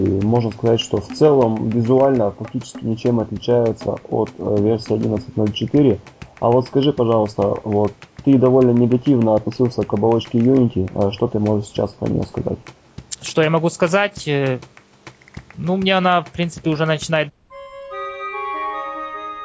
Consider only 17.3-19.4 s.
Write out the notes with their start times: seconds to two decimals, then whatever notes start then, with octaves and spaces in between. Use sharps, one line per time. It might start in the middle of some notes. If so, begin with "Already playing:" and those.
17.50 C#5 C6
17.71 C#5
17.91 G4 D#6
18.12 G4
18.31 G#4 C#6
18.52 D#4
18.72 C#5 D#6
18.94 D#4
19.13 G#4 D#6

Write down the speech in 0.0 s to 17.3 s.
можно сказать, что в целом визуально фактически ничем отличается от э, версии 11.04. А вот скажи, пожалуйста, вот ты довольно негативно относился к оболочке Unity, а что ты можешь сейчас про нее сказать? Что я могу сказать? Э, ну, мне она, в принципе, уже начинает